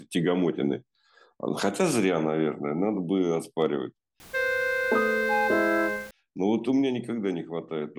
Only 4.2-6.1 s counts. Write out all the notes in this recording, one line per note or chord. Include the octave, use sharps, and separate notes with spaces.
B4 C5
A3 D#6
G#5
G#3 E4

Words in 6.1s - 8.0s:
Но вот у меня никогда не хватает.